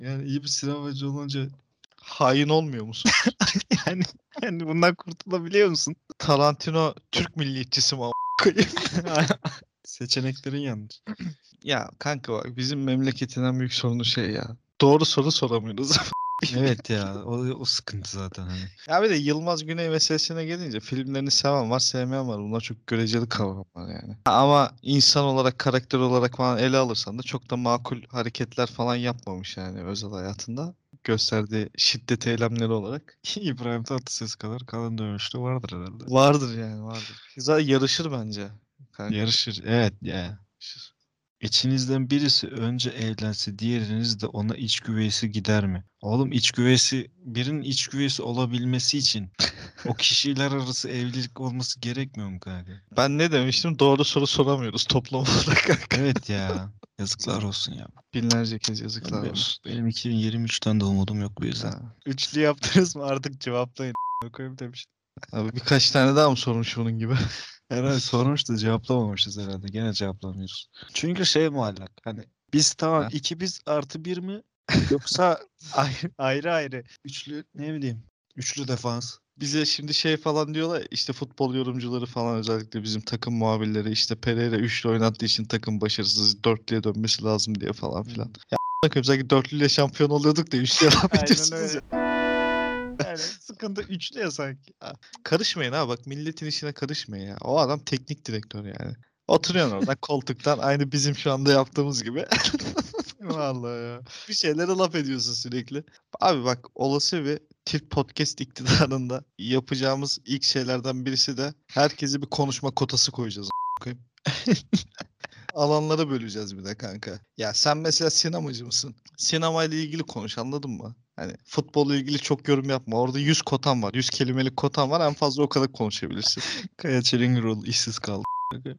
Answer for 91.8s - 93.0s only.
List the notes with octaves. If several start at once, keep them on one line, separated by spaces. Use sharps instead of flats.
B3 D4 E4 B4 A5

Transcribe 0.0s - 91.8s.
Yani iyi bir sinemacı olunca Hain olmuyor musun? yani yani bundan kurtulabiliyor musun? Tarantino Türk milliyetçisi mi? koyayım? Seçeneklerin yanlış. ya kanka bak bizim memleketin en büyük sorunu şey ya. Doğru soru soramıyoruz. Evet ya o, o sıkıntı zaten hani. ya bir de Yılmaz Güney meselesine gelince filmlerini seven var sevmeyen var. Bunlar çok göreceli kavramlar yani. Ama insan olarak karakter olarak falan ele alırsan da çok da makul hareketler falan yapmamış yani özel hayatında. Gösterdiği şiddet eylemleri olarak. İbrahim Tatlıses kadar kalın dövmüşlü vardır herhalde. Vardır yani vardır. Zaten yarışır bence. Kanka. Yarışır. Evet ya. Yarışır. İçinizden birisi önce evlense diğeriniz de ona iç güveysi gider mi? Oğlum iç güveysi birinin iç güveysi olabilmesi için o kişiler arası evlilik olması gerekmiyor mu kanka? Ben ne demiştim? Doğru soru soramıyoruz toplum olarak kanka. Evet ya. Yazıklar olsun ya. Binlerce kez yazıklar Benim, olsun. benim 2023'ten de umudum yok bu yüzden. Ha. Üçlü yaptınız mı artık cevaplayın. Koyayım demiş. Abi birkaç tane daha mı sormuş bunun gibi? Herhalde sormuştu cevaplamamışız herhalde. Gene cevaplamıyoruz. Çünkü şey muallak. Hani biz tamam Ha. iki biz artı bir mi? Yoksa ayrı ayrı, ayrı. Üçlü ne bileyim. Üçlü defans. Bize şimdi şey falan diyorlar işte futbol yorumcuları falan özellikle bizim takım muhabirleri işte Pereira üçlü oynattığı için takım başarısız dörtlüye dönmesi lazım diye falan filan. Ya koyayım sanki dörtlüyle şampiyon oluyorduk da üçlüye laf ediyorsunuz ya.